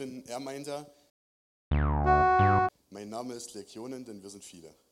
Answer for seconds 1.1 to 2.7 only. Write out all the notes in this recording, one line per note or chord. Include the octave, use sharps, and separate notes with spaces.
D2
F#4
G2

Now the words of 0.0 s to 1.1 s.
finden. Er meinte,